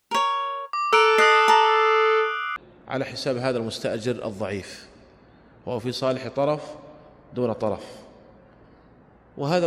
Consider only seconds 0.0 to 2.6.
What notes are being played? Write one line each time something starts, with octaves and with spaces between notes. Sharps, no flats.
A#4 C#5
D6
A4 A#4 E6 F#6 D7
D#5 D#6 F#6 C7
A5 A#5